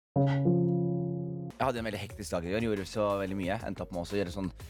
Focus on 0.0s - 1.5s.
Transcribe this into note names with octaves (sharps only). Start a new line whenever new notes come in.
C#3
F3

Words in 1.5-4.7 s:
jeg hadde en veldig hektisk dag i går. Gjorde så veldig mye. Endte opp med også å gjøre sånn